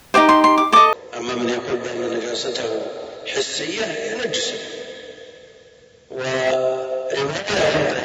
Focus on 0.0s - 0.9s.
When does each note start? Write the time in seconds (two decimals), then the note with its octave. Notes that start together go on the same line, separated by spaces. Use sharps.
0.14 D#4 G4 C5 D6
0.29 C6
0.44 C6
0.58 D6
0.72 A4 D#5 D6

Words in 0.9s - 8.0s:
أما من يقول بأن نجاسته حسية ينجسه ورواية